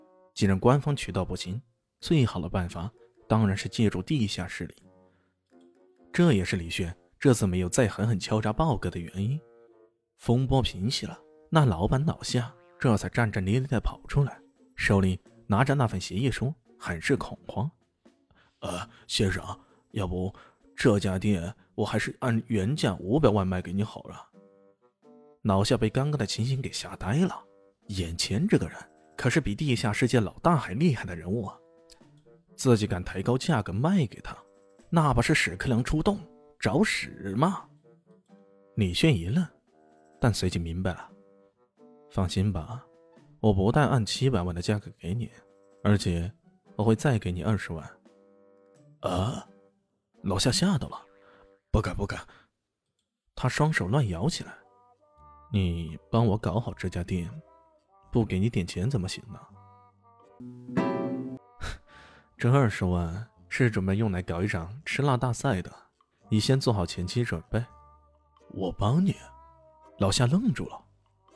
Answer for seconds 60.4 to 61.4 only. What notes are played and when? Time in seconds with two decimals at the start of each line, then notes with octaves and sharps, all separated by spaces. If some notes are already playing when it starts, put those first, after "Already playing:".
Already playing: B2
60.68 B2
60.76 C3 F#3 A3 E4 G4
61.03 C3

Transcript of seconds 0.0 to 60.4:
既然官方渠道不行，最好的办法当然是借助地下势力。这也是李炫。这次没有再狠狠敲诈豹哥的原因，风波平息了，那老板老夏这才战战兢兢地跑出来，手里拿着那份协议书，很是恐慌。呃，先生，要不这家店我还是按原价五百万卖给你好了。老夏被刚刚的情形给吓呆了，眼前这个人可是比地下世界老大还厉害的人物啊，自己敢抬高价格卖给他，那不是屎壳郎出动？找屎吗？李炫一愣，但随即明白了。放心吧，我不但按七百万的价格给你，而且我会再给你二十万。啊！楼下吓到了，不敢不敢。他双手乱摇起来。你帮我搞好这家店，不给你点钱怎么行呢？